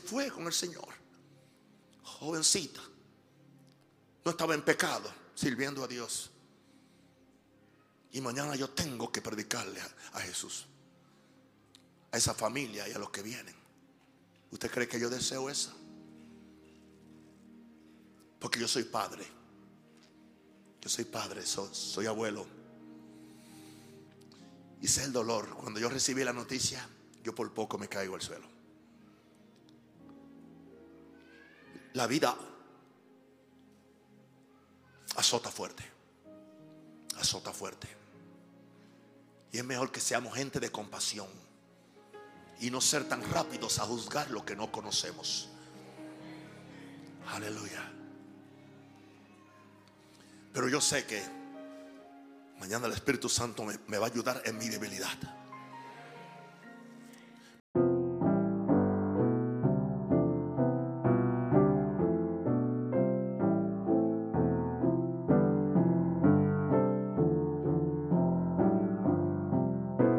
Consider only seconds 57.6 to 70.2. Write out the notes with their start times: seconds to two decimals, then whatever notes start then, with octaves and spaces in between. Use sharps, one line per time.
57.75 F2 C3 F3 B3
58.21 A1 A2 E3 G3
58.68 G1 G2 D3 G3 B3
59.15 B2 A3 E4 B4
59.63 D2 C3 G3
60.10 E2 C3 F3 A3 D4
60.57 C3 E3 B3
61.04 C2 B2 B3 F4
61.51 D2 C3 G3 D4 G4
61.99 F2 E3 A3
62.46 B2 A3 D4 A4
62.92 C3 G3 C4 F4 C5
63.39 A1 A2 G3
63.86 A2 E3 A3 C4
64.34 E2 B2 A3 C4
64.81 C3 F3 C4 E4
65.28 E2 D3 G3 B3 D4
65.75 F1 F2 C3 E3
66.22 G1 G2 D3
66.69 C3 G3 D4 A4 C5
67.17 E2 D3 F3 A3
67.63 E2 D3 F3
68.11 F1 F2 C3
68.58 B1 A2 G3 D4
69.05 G1 G2 F3
69.52 F2 C3 G3
69.99 B2 B3 E4 A4 C5